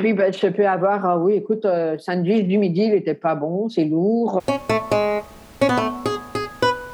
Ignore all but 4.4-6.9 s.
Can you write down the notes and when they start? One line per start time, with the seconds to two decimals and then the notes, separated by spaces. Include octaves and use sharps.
4.48 C#4
4.69 A3
4.91 G#3
5.61 C#4
5.69 B3
5.77 A3
6.06 G#4
6.35 G#4
6.62 B4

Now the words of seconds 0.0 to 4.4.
puis, ben, je peux avoir, ah oui, écoute, euh, sandwich du midi, il n'était pas bon, c'est lourd.